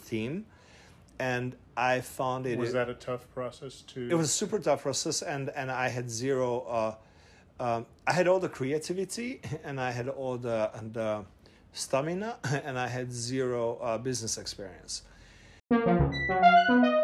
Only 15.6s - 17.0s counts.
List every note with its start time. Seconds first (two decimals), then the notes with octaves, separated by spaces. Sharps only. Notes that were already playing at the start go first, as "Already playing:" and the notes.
15.71 A#3
15.86 F3
15.98 C#2
16.12 B6
16.29 F#3
16.42 F5
16.56 F#6
16.69 B3
16.83 D#5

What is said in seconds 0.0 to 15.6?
Theme and I found it. Was that a tough process to? It was a super tough process, and and I had zero. Uh, um, I had all the creativity, and I had all the and the stamina, and I had zero uh, business experience.